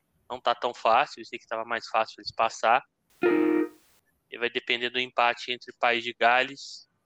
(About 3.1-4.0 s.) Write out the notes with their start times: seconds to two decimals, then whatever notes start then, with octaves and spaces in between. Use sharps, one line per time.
3.23 F4
3.26 A#4
3.28 G#4
3.31 D#4